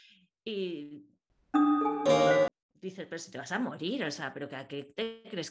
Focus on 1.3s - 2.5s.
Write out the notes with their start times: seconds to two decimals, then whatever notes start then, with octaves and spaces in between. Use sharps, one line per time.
1.54 C#4 D4 D#6
1.81 A4 G#5
2.06 D#2 A#3
2.27 C5 C#5 F5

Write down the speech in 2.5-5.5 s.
dices, pero si te vas a morir, o sea, pero que a qué te crees